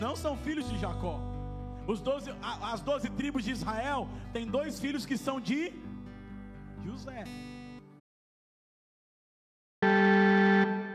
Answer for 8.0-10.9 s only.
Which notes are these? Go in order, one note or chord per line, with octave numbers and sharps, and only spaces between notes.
G3 A4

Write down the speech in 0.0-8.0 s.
não são filhos de Jacó. Os 12, as doze tribos de Israel têm dois filhos que são de José.